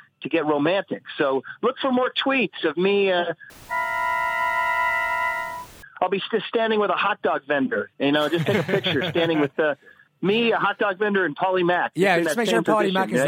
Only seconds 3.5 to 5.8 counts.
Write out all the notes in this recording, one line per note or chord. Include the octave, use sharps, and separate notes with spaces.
E5 F5 A#5 B5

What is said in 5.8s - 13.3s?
I'll be st- standing with a hot dog vendor. You know, just take a picture standing with uh, me, a hot dog vendor, and Paulie Mack. Yeah, in just make sure same Paulie position, Mack is right?